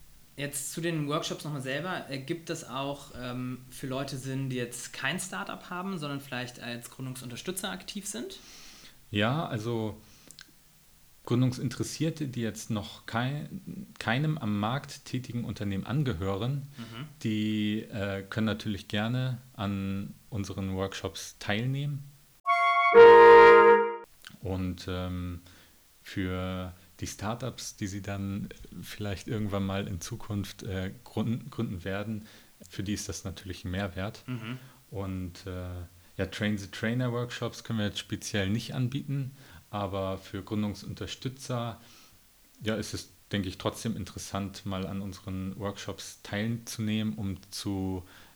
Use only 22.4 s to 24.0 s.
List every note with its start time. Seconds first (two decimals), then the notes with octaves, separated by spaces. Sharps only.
22.47 F5 C#6
22.94 G#3 F4 G#4 A#4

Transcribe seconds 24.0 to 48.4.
Und ähm, für die Startups, die sie dann vielleicht irgendwann mal in Zukunft äh, gründen, gründen, werden, für die ist das natürlich ein Mehrwert. Mhm. Und äh, ja, Train the Trainer Workshops können wir jetzt speziell nicht anbieten, aber für Gründungsunterstützer ja, ist es, denke ich, trotzdem interessant, mal an unseren Workshops teilzunehmen, um zu,